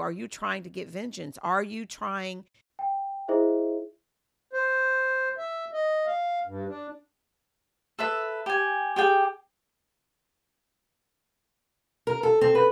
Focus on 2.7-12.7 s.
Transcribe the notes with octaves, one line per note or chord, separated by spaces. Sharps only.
G5
E4 G#4 C5 D#5 E5
C5
E5
D#5
F5
G2
D4
A4 B4 E5
G4 G#5
G4 G#4 G5
A#4
A4
C4
B4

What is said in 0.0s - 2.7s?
Are you trying to get vengeance? Are you trying